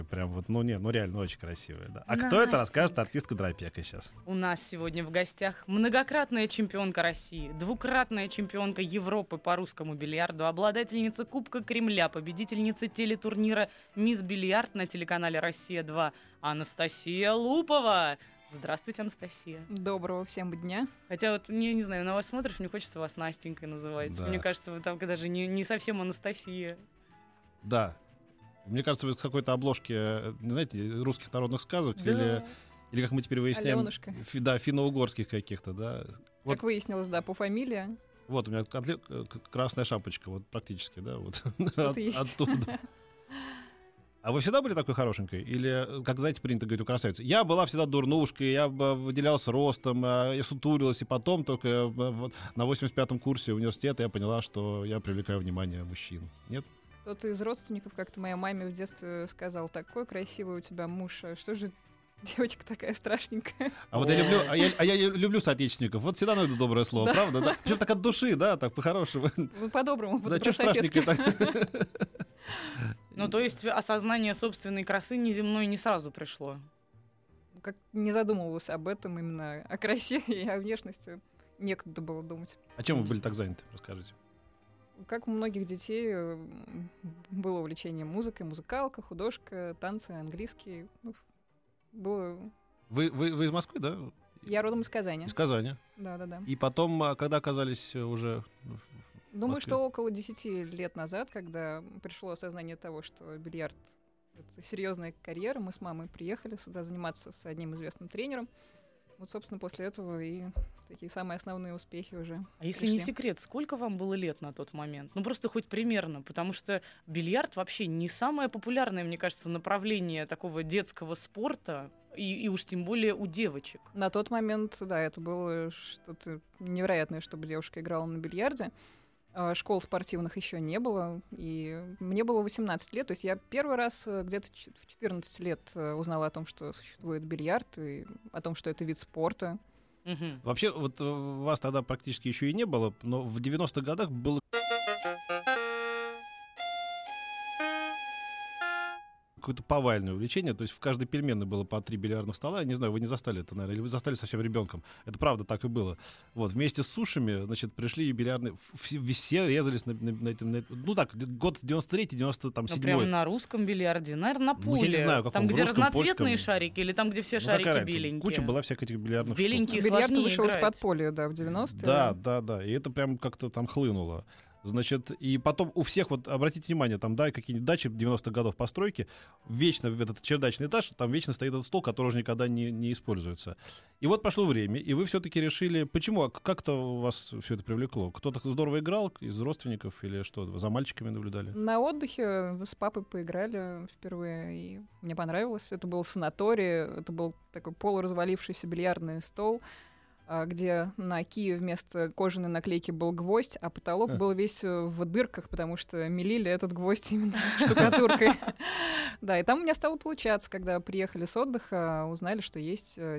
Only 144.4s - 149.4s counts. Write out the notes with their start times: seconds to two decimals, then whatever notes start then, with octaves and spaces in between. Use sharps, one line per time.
144.53 A#3 F5
144.70 A#3
144.87 G#3
145.04 F3 G#5
145.29 F3
145.47 C4
145.56 A#3
146.57 F5
147.08 G#5
147.60 D#4
148.61 F4